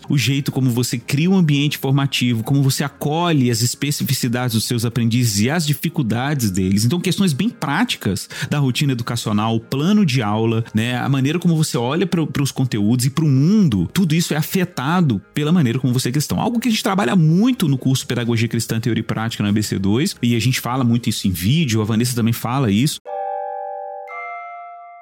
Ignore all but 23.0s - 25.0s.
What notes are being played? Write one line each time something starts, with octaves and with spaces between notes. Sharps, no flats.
B4 D5 G5 G#5
F5 D6 E6 C7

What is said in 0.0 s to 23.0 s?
o jeito como você cria um ambiente formativo, como você acolhe as especificidades dos seus aprendizes e as dificuldades deles. Então, questões bem práticas da rotina educacional, o plano de aula, né, a maneira como você olha para os conteúdos e para o mundo, tudo isso é afetado pela maneira como você é cristão. Algo que a gente trabalha muito no curso Pedagogia Cristã, Teoria e Prática na ABC2, e a gente fala muito isso em vídeo, a Vanessa também fala isso.